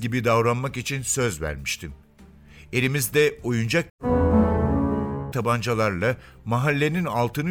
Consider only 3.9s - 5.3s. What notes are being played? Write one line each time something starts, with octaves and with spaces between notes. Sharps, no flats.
F#1 E2 C#3 B3
A3
C#2 C#3
G#3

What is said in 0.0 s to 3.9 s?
gibi davranmak için söz vermiştim. Elimizde oyuncak